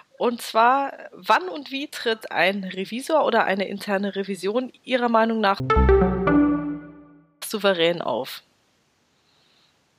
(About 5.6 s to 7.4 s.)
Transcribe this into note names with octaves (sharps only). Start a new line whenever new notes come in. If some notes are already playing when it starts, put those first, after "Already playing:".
Already playing: C3
A4
C2
G4
F#3
E3 D4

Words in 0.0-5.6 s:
Und zwar, wann und wie tritt ein Revisor oder eine interne Revision Ihrer Meinung nach